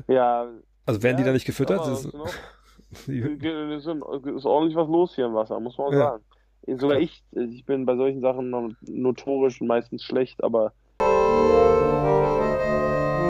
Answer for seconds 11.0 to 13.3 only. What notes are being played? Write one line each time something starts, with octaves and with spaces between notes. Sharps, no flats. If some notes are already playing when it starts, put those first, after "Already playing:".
Already playing: G3 A4 C5
D#2
A#3
D3
G3 G4 A#4
A4 C5
D2
C5 D#5
D2 C5 D#5
D3
F3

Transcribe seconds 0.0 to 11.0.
Ja. Also werden ja, die da nicht gefüttert? Das ist, ist, ordentlich was los hier im Wasser, muss man ja. sagen. Sogar ich, ich bin bei solchen Sachen notorisch meistens schlecht, aber